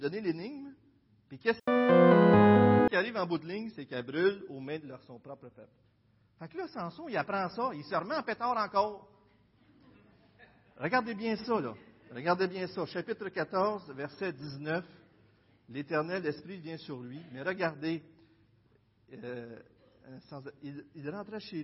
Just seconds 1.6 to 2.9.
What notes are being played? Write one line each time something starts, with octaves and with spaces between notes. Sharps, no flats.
B3 D5
F3 C5
G#3 B4
G#2 G#4
B3